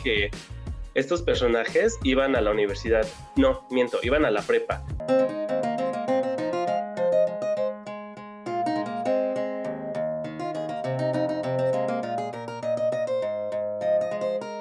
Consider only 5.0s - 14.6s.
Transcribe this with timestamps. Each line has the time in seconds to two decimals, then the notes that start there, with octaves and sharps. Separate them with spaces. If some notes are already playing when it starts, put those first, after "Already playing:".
Already playing: D#2
5.08 C4
5.19 G#3
5.29 D#4
5.49 D#2 C4
5.63 A#3
5.78 G#3 C4
5.93 A#3
6.08 A#2 C4
6.23 C4
6.38 F3 D#4
6.53 F4
6.67 G#3 F5
6.97 F3 C5
7.12 D#5
7.27 G#3
7.42 D#5
7.57 G#3 C5
7.86 G#3
8.17 G#3
8.46 A#2 F4
8.66 D#4
8.76 G#3
8.86 A#3
9.05 G#3 C4
9.36 G#3
9.64 D#2
9.95 D#2
10.24 D#3
10.39 F4
10.55 D#2 G#4
10.69 A#3
10.84 C3 C4
10.99 D#4
11.13 F2 D#4
11.29 D#4
11.43 C3 C4
11.59 C4
11.73 G#3 A#3
11.88 A#3
12.03 A#2 F4
12.18 G#4
12.33 A#2 A#4
12.48 A#4
12.63 A#2 D#5
12.77 D#5
12.92 A#2 D#5
13.07 C5
13.22 G#2
13.52 G#2
13.81 F3 D#5
14.01 D#5
14.11 G#3
14.21 C5
14.41 A#4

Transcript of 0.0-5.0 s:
que estos personajes iban a la universidad. No, miento, iban a la prepa